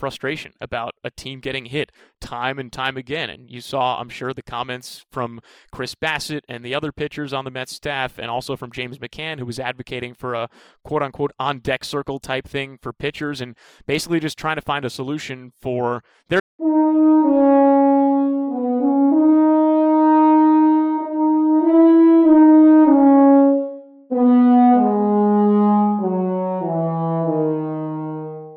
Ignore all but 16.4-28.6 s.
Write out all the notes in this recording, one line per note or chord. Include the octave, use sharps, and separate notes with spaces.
D#4
C#4
B3
C#4
D#4
D#4
E4
D#4
C#4
B3
G#3
F#3
E3
D#3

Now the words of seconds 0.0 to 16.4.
frustration about a team getting hit time and time again. And you saw, I'm sure, the comments from Chris Bassitt and the other pitchers on the Mets staff, and also from James McCann, who was advocating for a quote unquote on deck circle type thing for pitchers, and basically just trying to find a solution for there